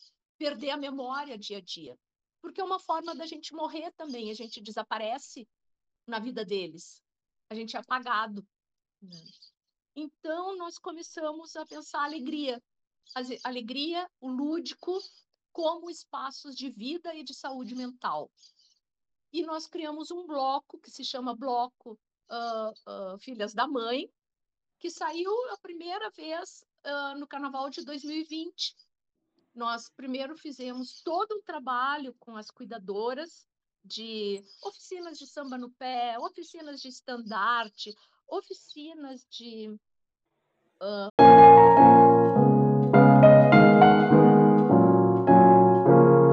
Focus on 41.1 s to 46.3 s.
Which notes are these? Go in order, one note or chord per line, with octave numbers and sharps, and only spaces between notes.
A#2 F3 A#3 C#4 G#5
G#5
A#5
A#2 F3 A#3 C#4 G#5
C#3 G#3 B3
C#3 G#3 B3 F5
D#5
D#3 G#3 B3 F5
F#5
D#3 G#3 B3
A#2 F#3 C#4
A#2 F#3 C#4 G#5
C#3 F3 A#3 C#4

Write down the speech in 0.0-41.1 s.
perder a memória dia a dia. Porque é uma forma da gente morrer também, a gente desaparece na vida deles, a gente é apagado. Né? Então, nós começamos a pensar a alegria. A alegria, o lúdico, como espaços de vida e de saúde mental. E nós criamos um bloco que se chama Bloco uh, uh, Filhas da Mãe, que saiu a primeira vez uh, no Carnaval de 2020. Nós primeiro fizemos todo um trabalho com as cuidadoras de oficinas de samba no pé, oficinas de estandarte, oficinas de